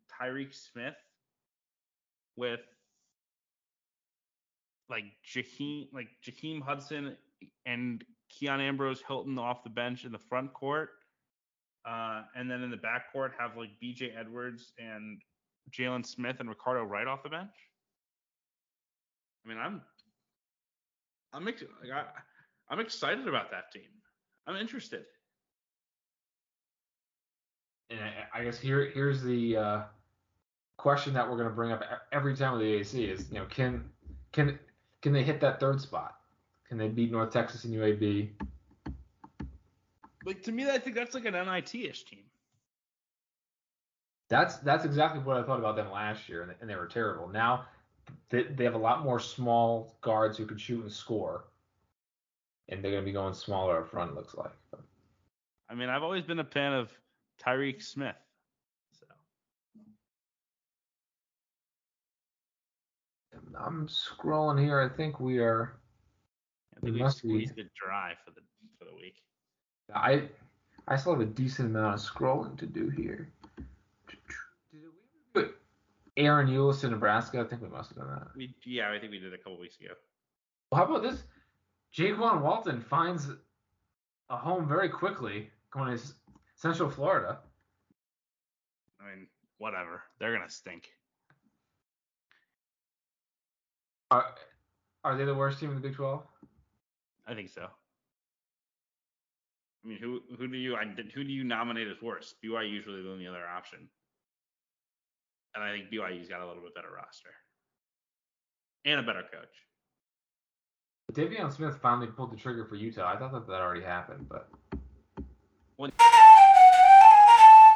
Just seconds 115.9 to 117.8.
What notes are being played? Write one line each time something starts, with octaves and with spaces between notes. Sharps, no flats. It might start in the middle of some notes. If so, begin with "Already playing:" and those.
A#5
A#5
A5
G5
F#5
F#5
G5
A5
G#5
A#5
A5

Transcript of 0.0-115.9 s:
Tyreek Smith with like Jaheim like Jaheim Hudson and Keon Ambrose Hylton off the bench in the front court. Uh, and then in the back court have like BJ Edwards and Jalen Smith and Ricardo Wright off the bench. I mean, I'm I'm ex- like, I, I'm excited about that team. I'm interested. and I, I guess here here's the uh, question that we're going to bring up every time with the AC is you know can can can they hit that third spot? Can they beat North Texas and UAB? Like to me, I think that's like an NIT-ish team. That's that's exactly what I thought about them last year, and, they- and they were terrible. Now they, they have a lot more small guards who can shoot and score, and they're going to be going smaller up front. Looks like. But I mean, I've always been a fan of Tyreek Smith. So I'm scrolling here. I think we are. I think we must be. squeezed it dry for the for the week. I I still have a decent amount of scrolling to do here. Did we ever do Ahron Ulis to Nebraska? I think we must have done that. We yeah, I think we did a couple weeks ago. Well, how about this? Jaquan Walton finds a home very quickly going to Central Florida. I mean, whatever. They're gonna stink. Are, are they the worst team in the Big 12? I think so. I mean, who who do you who do you nominate as worse? BYU usually the only other option, and I think BYU's got a little bit better roster and a better coach. Deivon Smith finally pulled the trigger for Utah. I thought that that already happened, but When